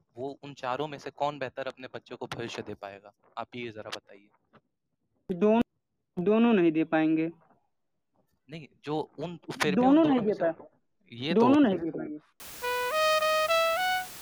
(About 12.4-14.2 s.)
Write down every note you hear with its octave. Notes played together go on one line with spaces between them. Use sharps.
B4
D#5
D#5
E5
F#5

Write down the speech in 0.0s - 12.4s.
वो उन चारों में से कौन बेहतर अपने बच्चों को भविष्य दे पाएगा? आप ये जरा बताइए। दोनों दोनों नहीं दे पाएँगे। नहीं जो उन फिर दोनों नहीं दे पाएँगे ये दोनों तो, नहीं दे पाएँगे।